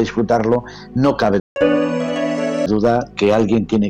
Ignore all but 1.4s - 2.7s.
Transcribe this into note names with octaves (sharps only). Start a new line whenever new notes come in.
C#5
E3 B3 D4 B4 D5
E5
D5
C#5 E5
A4 C#5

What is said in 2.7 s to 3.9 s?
duda que alguien tiene